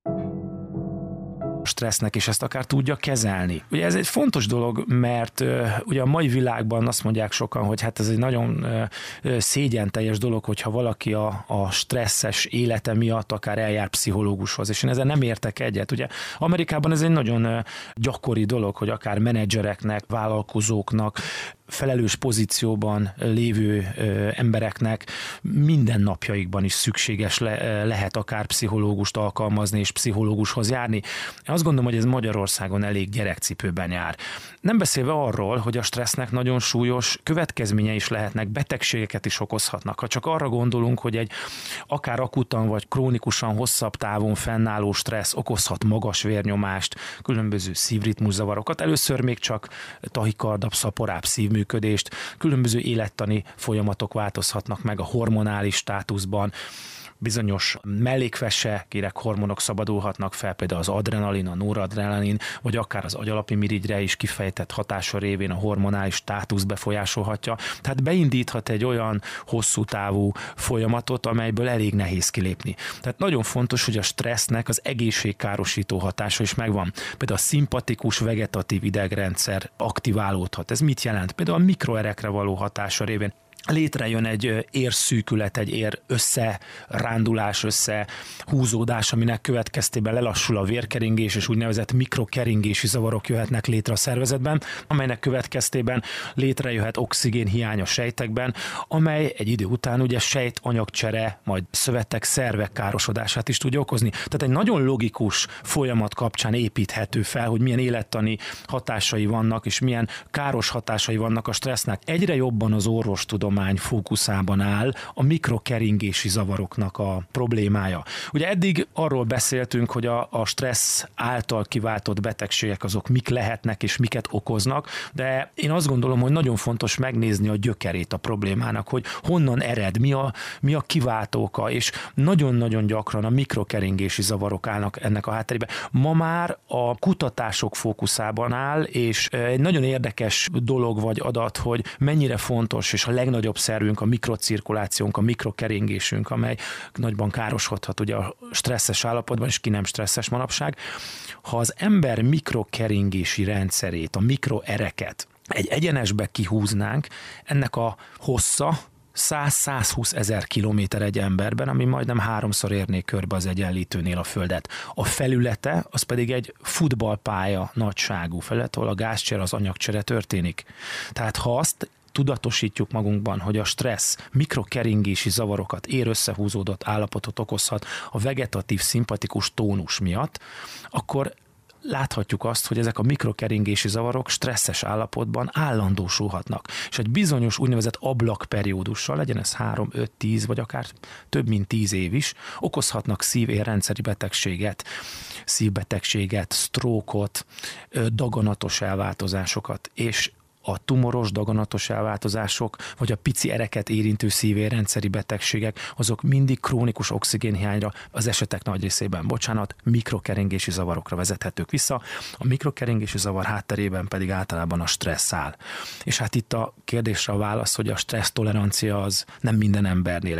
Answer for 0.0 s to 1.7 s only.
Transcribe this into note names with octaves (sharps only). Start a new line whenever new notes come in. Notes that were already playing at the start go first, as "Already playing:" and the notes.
G1 F#2 C#3 E3 E5
G1 F#2 C#3 E3
C#3 E3 E5